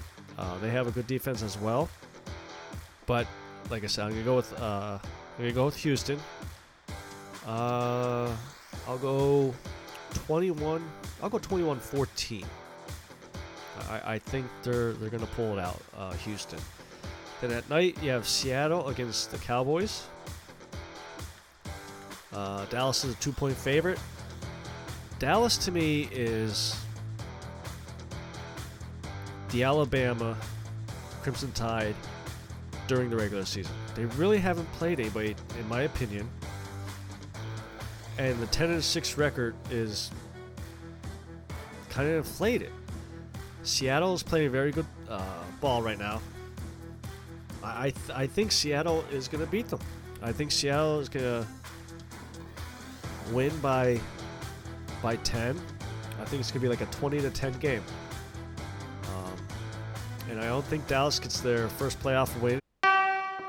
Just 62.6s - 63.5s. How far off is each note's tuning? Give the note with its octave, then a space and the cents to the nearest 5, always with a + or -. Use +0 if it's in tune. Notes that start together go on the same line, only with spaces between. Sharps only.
G4 -35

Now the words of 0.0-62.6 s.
Uh, they have a good defense as well. But like I said, I'm gonna go with uh, I'm gonna go with Houston. Uh, I'll go 21. I'll go 21-14. I, I think they're they're gonna pull it out, uh, Houston. Then at night you have Seattle against the Cowboys. Uh, Dallas is a two-point favorite. Dallas to me is the Alabama Crimson Tide during the regular season. They really haven't played anybody, in my opinion. And the 10 and 6 record is kind of inflated. Seattle is playing very good uh, ball right now. I I, th- I think Seattle is going to beat them. I think Seattle is going to win by by 10. I think it's going to be like a 20 to 10 game. I don't think Dallas gets their first playoff win